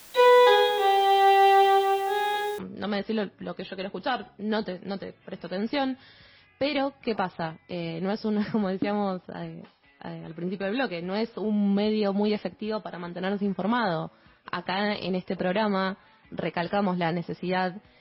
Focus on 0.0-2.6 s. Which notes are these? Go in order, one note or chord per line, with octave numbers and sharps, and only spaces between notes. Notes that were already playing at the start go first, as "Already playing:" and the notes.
B4
G#4
G4
G#4